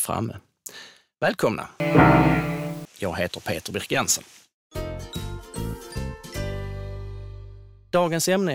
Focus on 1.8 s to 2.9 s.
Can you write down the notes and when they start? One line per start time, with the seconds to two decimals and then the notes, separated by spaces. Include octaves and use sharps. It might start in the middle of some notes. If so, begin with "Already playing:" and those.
Already playing: D3 E3
1.95 C2 C3 D#3